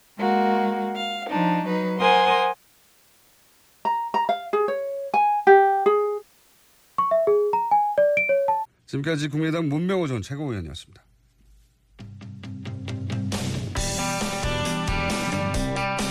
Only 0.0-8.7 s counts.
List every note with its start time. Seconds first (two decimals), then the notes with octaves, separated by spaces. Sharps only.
0.17 G#3 A#3 F#4
0.95 F5
1.29 F3 D4 D#4
1.65 F#3 D#4 B4
1.99 A#4 C5 F#5 G#5 C6 D#6
3.85 A#5
4.14 A#5
4.29 F5
4.53 G#4
4.68 C#5
5.14 G#5
5.47 G4
5.86 G#4
6.98 C#6
7.11 E5
7.27 G#4
7.53 A#5
7.71 G#5
7.98 D5
8.17 D7
8.29 C#5
8.48 A5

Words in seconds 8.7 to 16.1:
지금까지 국민의당 문명호 전 최고위원이었습니다.